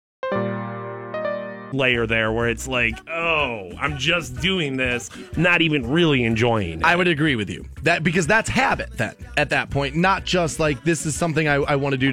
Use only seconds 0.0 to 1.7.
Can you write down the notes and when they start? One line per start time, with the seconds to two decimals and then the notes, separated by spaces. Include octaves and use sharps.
0.23 C5
0.32 A#2 G3 D5
1.14 D#5
1.25 D5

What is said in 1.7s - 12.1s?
layer there where it's like, oh, I'm just doing this, not even really enjoying it. I would agree with you that because that's habit then at that point, not just like this is something I, I want to do.